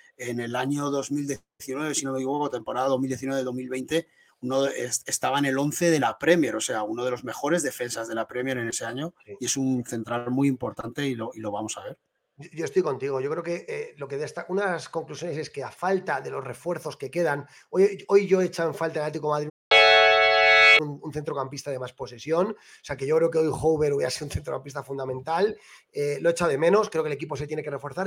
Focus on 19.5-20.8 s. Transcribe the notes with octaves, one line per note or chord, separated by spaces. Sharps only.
A4 C#5 E5 F#5 G#5